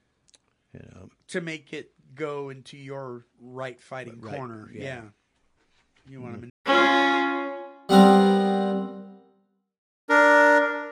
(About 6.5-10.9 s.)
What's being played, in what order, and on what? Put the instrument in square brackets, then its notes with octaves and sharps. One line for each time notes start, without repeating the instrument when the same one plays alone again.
[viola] C#4 F4
[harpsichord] G3 B3 C4 A#4
[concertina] D4 A#4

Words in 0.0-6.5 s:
You know, to make it go into your right fighting Right, corner. yeah. Yeah. You want to Mhm.